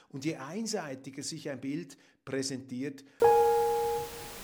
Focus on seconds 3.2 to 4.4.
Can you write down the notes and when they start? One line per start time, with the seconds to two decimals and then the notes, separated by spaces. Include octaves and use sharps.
3.22 A#4 G#5